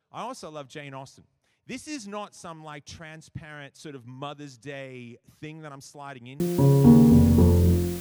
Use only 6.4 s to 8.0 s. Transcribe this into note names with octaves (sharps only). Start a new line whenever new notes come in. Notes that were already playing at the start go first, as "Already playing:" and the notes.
Already playing: F3
C#3
D#2
F1
F2
F3